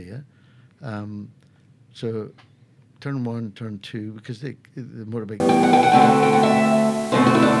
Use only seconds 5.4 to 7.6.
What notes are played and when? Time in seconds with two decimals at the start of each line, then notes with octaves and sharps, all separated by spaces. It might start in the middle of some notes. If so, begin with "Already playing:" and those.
Already playing: A2 E3 G3 B3
5.49 G5
5.63 F#5
5.73 G5
5.83 F#5
5.92 D2 D3 A3 C4 G5
6.02 F#5
6.23 G5
6.33 F#5
6.43 E5
7.12 F#2 D3 A3 C4 C5
7.26 F#4
7.35 E4
7.42 D4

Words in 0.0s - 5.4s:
you, um, so turn one, turn two, because they, the motorbike